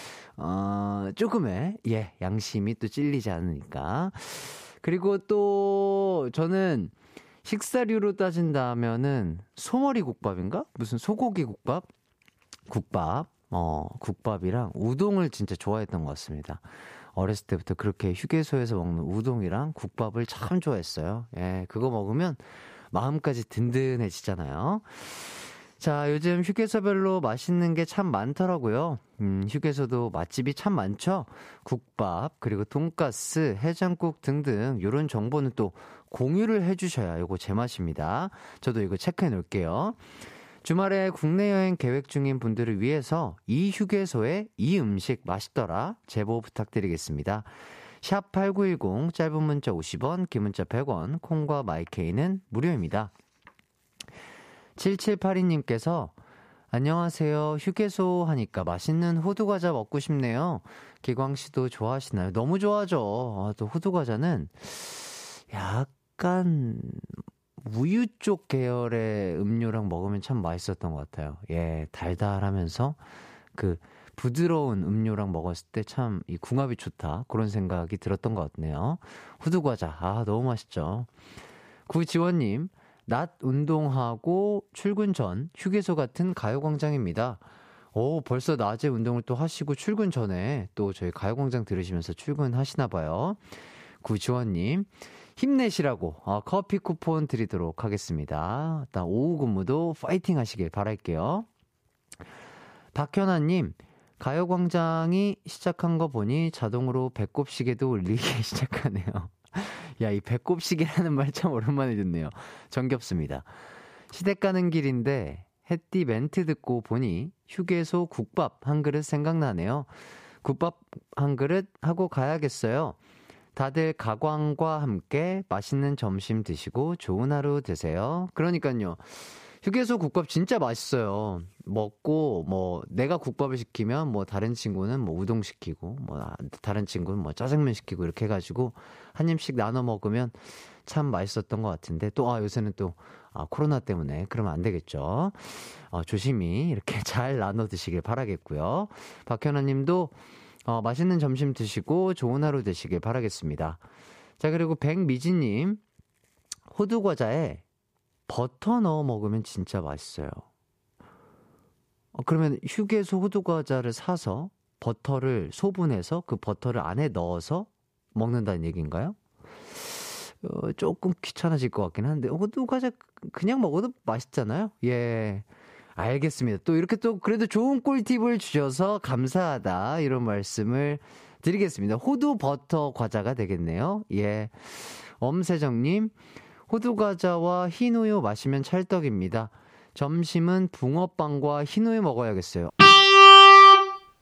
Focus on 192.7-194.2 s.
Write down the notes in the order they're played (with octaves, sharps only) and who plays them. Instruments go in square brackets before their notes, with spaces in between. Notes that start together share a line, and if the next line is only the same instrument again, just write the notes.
[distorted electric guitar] G4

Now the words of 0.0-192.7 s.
어, 조금의, 예, 양심이 또 찔리지 않으니까. 그리고 또, 저는 식사류로 따진다면은, 소머리 국밥인가? 무슨 소고기 국밥? 국밥. 어, 국밥이랑 우동을 진짜 좋아했던 것 같습니다. 어렸을 때부터 그렇게 휴게소에서 먹는 우동이랑 국밥을 참 좋아했어요. 예, 그거 먹으면 마음까지 든든해지잖아요. 자, 요즘 휴게소별로 맛있는 게 참 많더라고요. 음, 휴게소도 맛집이 참 많죠? 국밥, 그리고 돈가스, 해장국 등등, 요런 정보는 또 공유를 해 주셔야 요거 제 맛입니다. 저도 이거 체크해 놓을게요. 주말에 국내 여행 계획 중인 분들을 위해서 이 휴게소에 이 음식 맛있더라 제보 부탁드리겠습니다. 샵 8910 짧은 문자 50원, 긴 문자 100원, 콩과 마이케이는 무료입니다. 7782님께서 안녕하세요. 휴게소 하니까 맛있는 호두과자 먹고 싶네요. 기광 씨도 좋아하시나요? 너무 좋아하죠. 아, 또 호두과자는 약간 우유 쪽 계열의 음료랑 먹으면 참 맛있었던 것 같아요. 예, 달달하면서 그 부드러운 음료랑 먹었을 때 참 이 궁합이 좋다. 그런 생각이 들었던 것 같네요. 후두과자. 아, 너무 맛있죠. 구지원님, 낮 운동하고 출근 전 휴게소 같은 가요광장입니다. 오, 벌써 낮에 운동을 또 하시고 출근 전에 또 저희 가요광장 들으시면서 출근하시나 봐요. 구지원님, 힘내시라고 어, 커피 쿠폰 드리도록 하겠습니다. 일단 오후 근무도 파이팅 하시길 바랄게요. 박현아님, 가요광장이 시작한 거 보니 자동으로 배꼽 시계도 울리기 시작하네요. 야, 이 배꼽 시계라는 말 참 오랜만에 듣네요. 정겹습니다. 시댁 가는 길인데 햇띠 멘트 듣고 보니 휴게소 국밥 한 그릇 생각나네요. 국밥 한 그릇 하고 가야겠어요. 다들 가광과 함께 맛있는 점심 드시고 좋은 하루 되세요. 그러니까요. 휴게소 국밥 진짜 맛있어요. 먹고 뭐 내가 국밥을 시키면 뭐 다른 친구는 뭐 우동 시키고 뭐 다른 친구는 뭐 짜장면 시키고 이렇게 해가지고 한 입씩 나눠 먹으면 참 맛있었던 것 같은데 또 아 요새는 또 아, 코로나 때문에 그러면 안 되겠죠. 어, 조심히 이렇게 잘 나눠 드시길 바라겠고요. 박현아님도 어, 맛있는 점심 드시고 좋은 하루 되시길 바라겠습니다. 자, 그리고 백미진님, 호두과자에 버터 넣어 먹으면 진짜 맛있어요. 어, 그러면 휴게소 호두과자를 사서 버터를 소분해서 그 버터를 안에 넣어서 먹는다는 얘기인가요? 어, 조금 귀찮아질 것 같긴 한데, 호두과자 그냥 먹어도 맛있잖아요? 예. 알겠습니다. 또 이렇게 또 그래도 좋은 꿀팁을 주셔서 감사하다. 이런 말씀을 드리겠습니다. 호두 버터 과자가 되겠네요. 예. 엄세정님, 호두 과자와 흰우유 마시면 찰떡입니다. 점심은 붕어빵과 흰우유 먹어야겠어요.